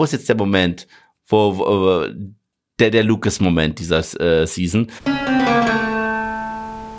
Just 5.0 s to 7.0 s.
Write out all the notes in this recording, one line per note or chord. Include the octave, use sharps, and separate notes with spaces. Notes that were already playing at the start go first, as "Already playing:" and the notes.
C#4
C4
B3
A#3
A#3
A3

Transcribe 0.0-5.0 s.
Wo ist jetzt der Moment, wo, wo der, der Lucas-Moment dieser äh, Season.